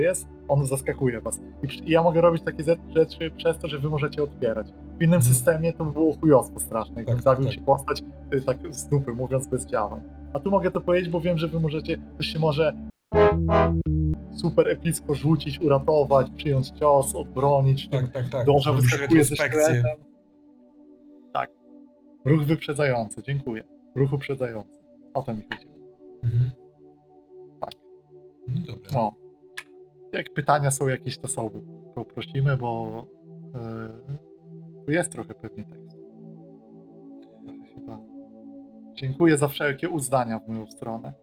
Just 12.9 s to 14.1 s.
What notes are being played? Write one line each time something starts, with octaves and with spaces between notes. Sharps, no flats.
E2 E3 A3 C4 D#4 G#4
E2 E3
G#3 B3 E4 G4
D#2 D#3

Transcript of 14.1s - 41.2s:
super epicko rzucić, uratować, przyjąć cios, odbronić, Tak, tak, tak. Robisz wyskakuje ze sztyletem. Tak. Ruch wyprzedzający, dziękuję. Ruch uprzedzający. O to mi chodziło. Mhm. No dobra. No. Jak pytania są jakieś, to są, to prosimy, bo yy, tu jest trochę pewnie tekst. Chyba. Dziękuję za wszelkie uzdania w moją stronę.